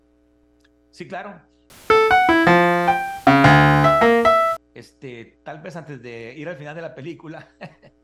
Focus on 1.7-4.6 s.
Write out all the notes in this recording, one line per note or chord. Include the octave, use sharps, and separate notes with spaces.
A4
F#5
E4
F3
G5
C#3
D2
E5
A#3
E5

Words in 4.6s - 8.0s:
Este, tal vez antes de ir al final de la película,